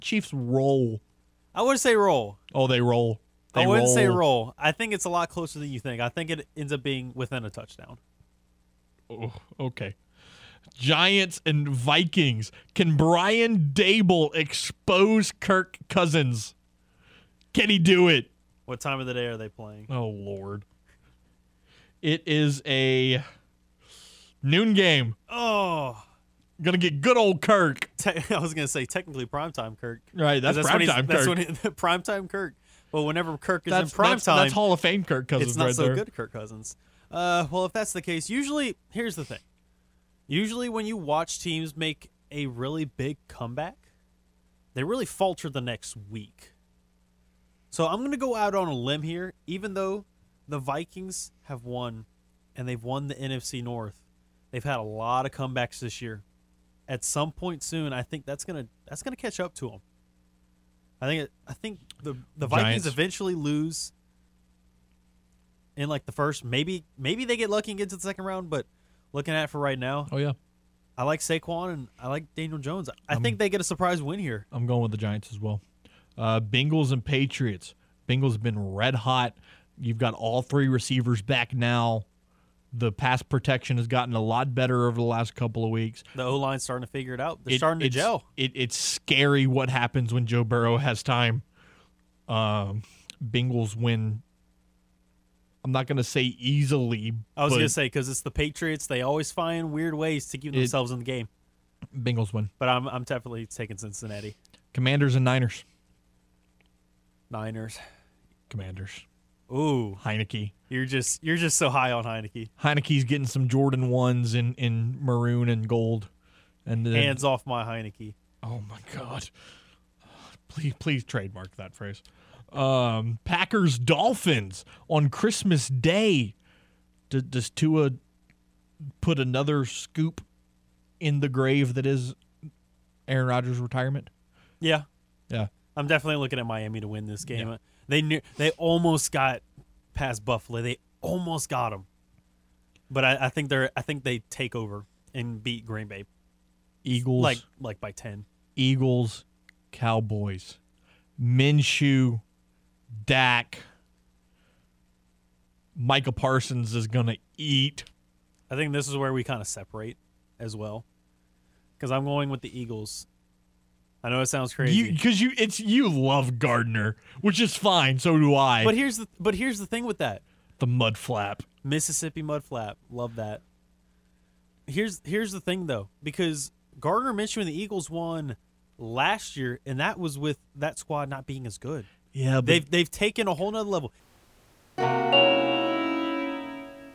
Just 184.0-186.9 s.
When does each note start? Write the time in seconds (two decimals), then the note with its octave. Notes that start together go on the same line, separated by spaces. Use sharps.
184.78 C3 A#3 F#4
185.13 C#4 D#4 E4 F7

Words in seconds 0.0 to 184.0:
Chiefs roll. I wouldn't say roll. Oh, they roll. They I wouldn't say roll. I think it's a lot closer than you think. I think it ends up being within a touchdown. Oh, okay. Giants and Vikings. Can Brian Daboll expose Kirk Cousins? Can he do it? What time of the day are they playing? Oh Lord. It is a noon game. Oh, Gonna get good old Kirk. te- I was gonna say technically primetime Kirk. Right, that's, he's- primetime That's Kirk. when he, primetime Kirk. But whenever Kirk is that's, in primetime, that's, that's Hall of Fame Kirk Cousins it's not right so there. good, Kirk Cousins. Uh, well, if that's the case, usually here's the thing. Usually, when you watch teams make a really big comeback, they really falter the next week. So I'm going to go out on a limb here, even though the Vikings have won and they've won the NFC North. They've had a lot of comebacks this year. At some point soon, I think that's gonna that's gonna catch up to them. I think it, I think the the Vikings Giants. eventually lose in like the first. Maybe maybe they get lucky and get to the second round. But looking at it for right now, Oh yeah, I like Saquon and I like Daniel Jones. I Um, think they get a surprise win here. I'm going with the Giants as well. Uh, Bengals and Patriots. Bengals have been red hot. You've got all three receivers back now. The pass protection has gotten a lot better over the last couple of weeks. The O line's starting to figure it out. They're It- starting to it's- gel. It, it's scary what happens when Joe Burrow has time. Um, Bengals win. I'm not going to say easily. I was gonna say because it's the Patriots. They always find weird ways to keep It- themselves in the game. Bengals win. But I'm I'm definitely taking Cincinnati. Commanders and Niners. Niners. Commanders. Ooh, Heinicke. you're just you're just so high on Heinicke. Heinicke's getting some Jordan ones in, in maroon and gold. And then, Hands off my Heinicke. Oh my god! Please, please trademark that phrase. Um, Packers Dolphins on Christmas Day. D- does Tua put another scoop in the grave that is Aaron Rodgers' retirement? Yeah, Yeah, I'm definitely looking at Miami to win this game. Yeah. They knew they almost got past Buffalo. They almost got them, but I, I think they're I think they take over and beat Green Bay Eagles like like by ten. Eagles, Cowboys, Minshew, Dak. Micah Parsons is gonna eat. I think this is where we kind of separate as well, because I'm going with the Eagles. I know it sounds crazy, You because you it's you love Gardner, which is fine. So do I. but here's the but here's the thing with that. the mud flap. Mississippi mud flap. Love that. Here's here's the thing though, because Gardner Minshew and the Eagles won last year, and that was with that squad not being as good. Yeah, but They've they've taken a whole nother level.